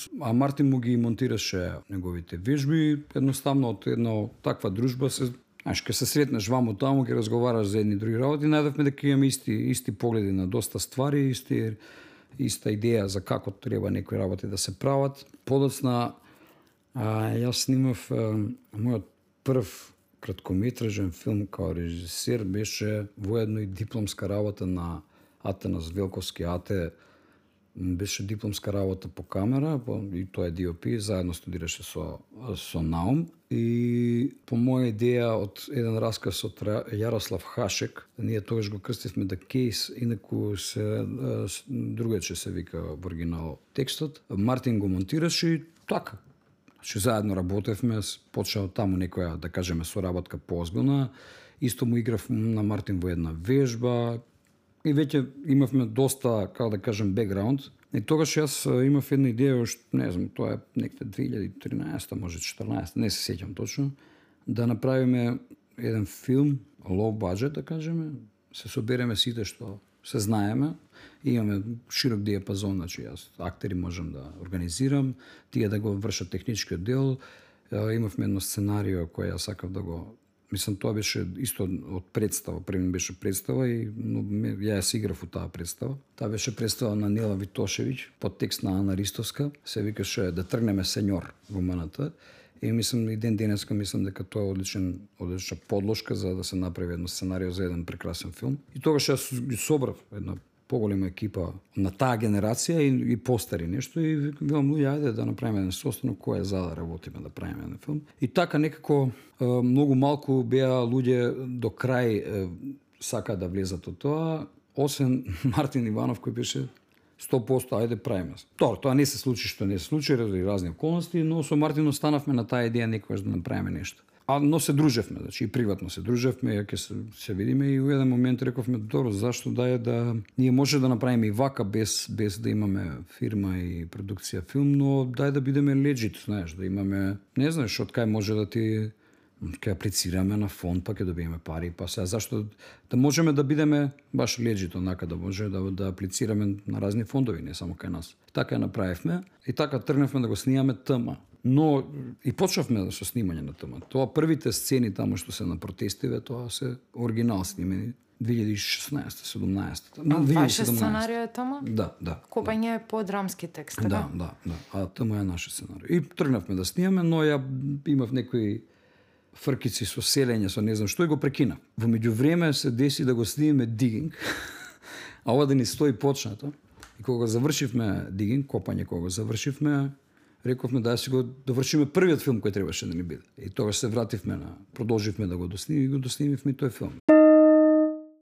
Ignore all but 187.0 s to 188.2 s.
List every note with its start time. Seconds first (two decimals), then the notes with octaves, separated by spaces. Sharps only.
187.09 D#4 D#5